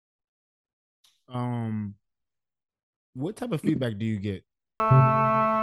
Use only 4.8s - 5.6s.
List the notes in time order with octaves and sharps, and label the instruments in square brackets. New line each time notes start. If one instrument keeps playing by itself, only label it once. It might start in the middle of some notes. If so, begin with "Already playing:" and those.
Already playing: [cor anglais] A3
[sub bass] C3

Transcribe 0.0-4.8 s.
Um, what type of feedback do you get